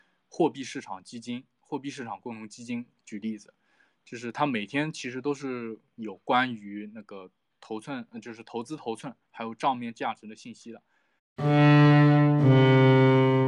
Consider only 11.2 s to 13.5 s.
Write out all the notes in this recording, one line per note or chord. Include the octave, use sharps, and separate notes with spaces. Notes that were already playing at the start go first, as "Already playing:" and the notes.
D3
C3